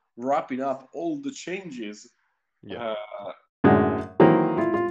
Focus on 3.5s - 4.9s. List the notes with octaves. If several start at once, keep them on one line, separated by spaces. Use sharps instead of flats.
F#2 A2 D3 F#3 G#3
D#3 E3 F#3 A#3 C4
E4 F4
F4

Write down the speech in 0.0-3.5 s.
wrapping up all the changes. Yeah, uh,